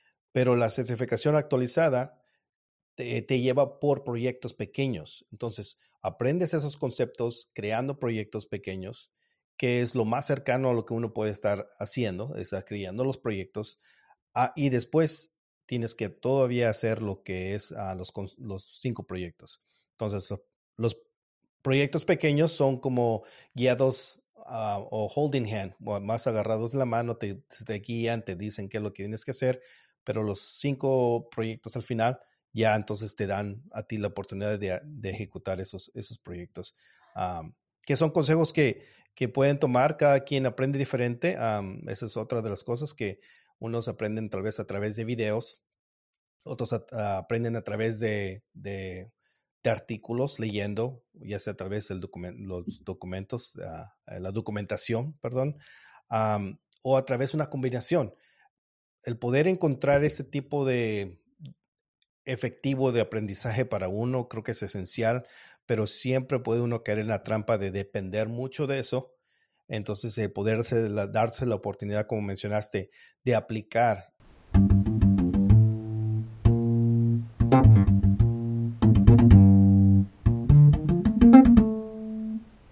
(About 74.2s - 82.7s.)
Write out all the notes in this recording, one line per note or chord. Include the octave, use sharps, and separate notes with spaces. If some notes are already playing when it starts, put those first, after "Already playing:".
G2
G2
A2
G2
F2
G2
A2
A#2
A#2
C3
A2
G2
G2
G2
A#2
A2
G2
A#2
A#2
G2
A#2
D3
D#3
F3
A3
A#3
C4
A#3
A3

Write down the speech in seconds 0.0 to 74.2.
pero la certificación actualizada te, lleva por proyectos pequeños. Entonces, aprendes esos conceptos creando proyectos pequeños, que es lo más cercano a lo que uno puede estar haciendo, está creando los proyectos. Ah, y después tienes que todavía hacer lo que es ah, los, los cinco proyectos. Entonces, los proyectos pequeños son como guiados ah, o holding hand, más agarrados de la mano, te, te guían, te dicen qué es lo que tienes que hacer, pero los cinco proyectos al final ya entonces te dan a ti la oportunidad de, ejecutar esos, esos proyectos. Que son consejos que, que, pueden tomar, cada quien aprende diferente. esa es otra de las cosas que unos aprenden tal vez a través de videos, otros aprenden a través de, de, artículos, leyendo, ya sea a través de los documentos, ah, la documentación, perdón, o a través de una combinación. El poder encontrar ese tipo de, efectivo de aprendizaje para uno, creo que es esencial, pero siempre puede uno caer en la trampa de depender mucho de eso. Entonces, el poderse darse la oportunidad, como mencionaste, de aplicar